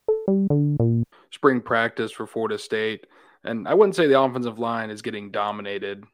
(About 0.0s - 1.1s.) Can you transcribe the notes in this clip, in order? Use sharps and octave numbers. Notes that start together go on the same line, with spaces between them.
A4
G3
D3
A#2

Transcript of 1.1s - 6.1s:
spring practice for Florida State. And I wouldn't say the offensive line is getting dominated.